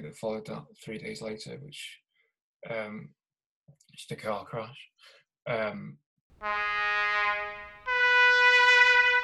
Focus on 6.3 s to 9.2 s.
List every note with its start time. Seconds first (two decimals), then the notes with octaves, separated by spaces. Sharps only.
6.44 G#3
7.89 B4